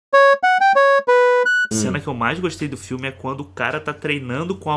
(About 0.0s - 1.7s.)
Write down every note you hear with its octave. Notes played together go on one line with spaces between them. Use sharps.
C#5
F#5
G5
C#5
B4
F#6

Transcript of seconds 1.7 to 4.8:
cena que eu mais gostei do filme é quando o cara tá treinando com a